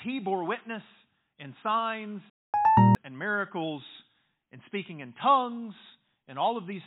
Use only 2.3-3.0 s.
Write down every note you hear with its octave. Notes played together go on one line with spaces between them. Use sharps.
G#5
A5
A#2 G3 A#5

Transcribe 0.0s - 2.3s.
he bore witness in signs